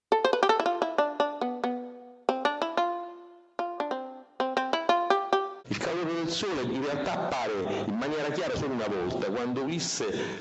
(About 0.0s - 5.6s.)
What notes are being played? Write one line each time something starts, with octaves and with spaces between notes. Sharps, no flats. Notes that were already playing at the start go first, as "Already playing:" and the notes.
A4
C5
B4
G4
A4
E4
F4
E4
D4
D4
B3
B3
C4
D4
E4
F4
F4
D4
C4
C4
C4
E4
F4
G4
G4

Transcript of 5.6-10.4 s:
Il calore del sole in realtà appare in maniera chiara solo una volta, quando Ulisse